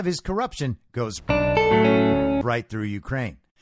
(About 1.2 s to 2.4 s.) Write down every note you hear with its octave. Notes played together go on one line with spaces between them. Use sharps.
B1 D4
A4
A2 F#3 A3
C#4
D2